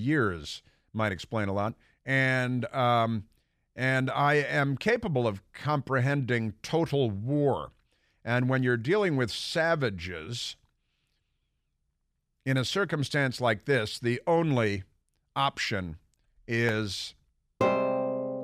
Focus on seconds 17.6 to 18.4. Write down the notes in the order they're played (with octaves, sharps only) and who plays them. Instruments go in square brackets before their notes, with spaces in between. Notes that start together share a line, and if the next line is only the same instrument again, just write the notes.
[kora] C3 G3 G#3 [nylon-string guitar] C5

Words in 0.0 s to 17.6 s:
years, might explain a lot. And, um, and I am capable of comprehending total war. And when you're dealing with savages, in a circumstance like this, the only option is